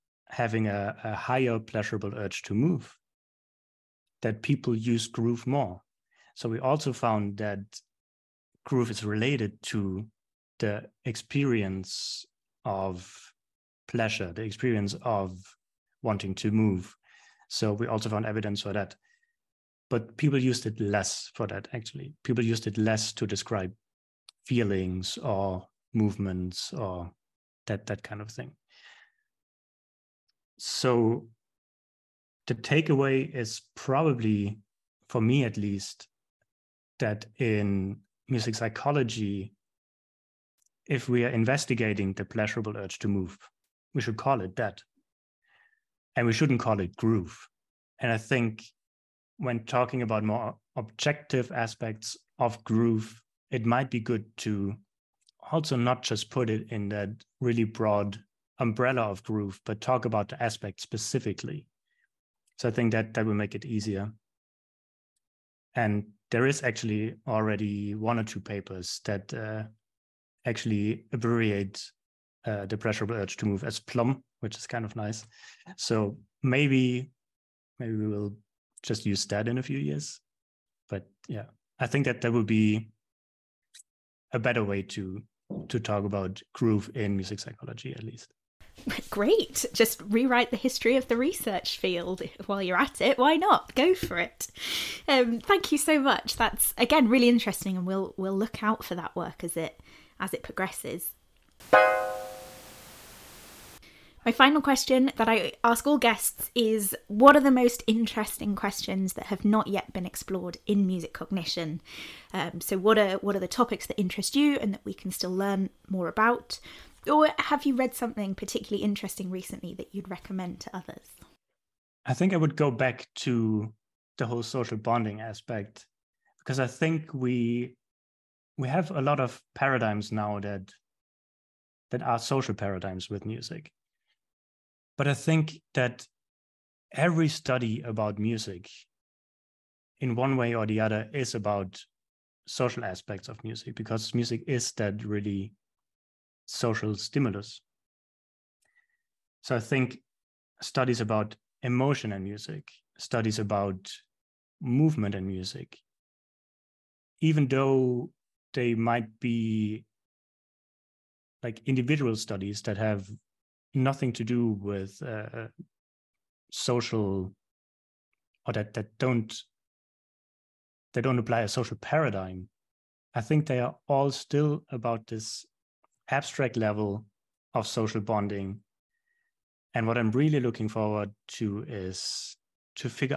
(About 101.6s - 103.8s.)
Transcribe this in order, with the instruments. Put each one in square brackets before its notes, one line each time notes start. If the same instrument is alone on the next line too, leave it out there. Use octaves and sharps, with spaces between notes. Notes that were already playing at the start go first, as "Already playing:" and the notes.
[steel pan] C5 D#5 F#5 G#5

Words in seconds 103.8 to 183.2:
My final question that I ask all guests is what are the most interesting questions that have not yet been explored in music cognition? Um, so what are what are the topics that interest you and that we can still learn more about? Or have you read something particularly interesting recently that you'd recommend to others? I think I would go back to the whole social bonding aspect because I think we we have a lot of paradigms now that that are social paradigms with music but I think that every study about music, in one way or the other, is about social aspects of music because music is that really social stimulus. So I think studies about emotion and music, studies about movement and music, even though they might be like individual studies that have nothing to do with uh, social or that that don't they don't apply a social paradigm i think they are all still about this abstract level of social bonding. And what i'm really looking forward to is to figure